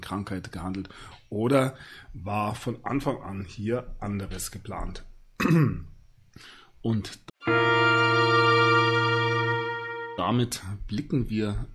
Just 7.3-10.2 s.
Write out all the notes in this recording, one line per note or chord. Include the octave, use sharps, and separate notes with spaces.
A#2 E4 F4 A#4 D6 F6